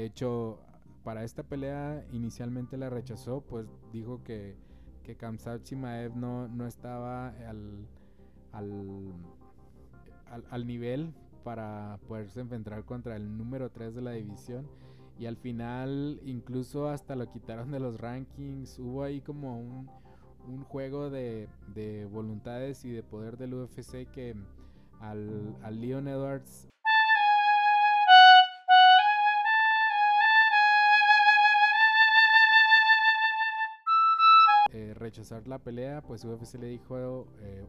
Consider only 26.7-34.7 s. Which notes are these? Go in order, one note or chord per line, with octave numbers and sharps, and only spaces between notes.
A5
G#5
F#5
F#5
G#5
A5
G#5
A5
G#5
A5
E6
E6
G#5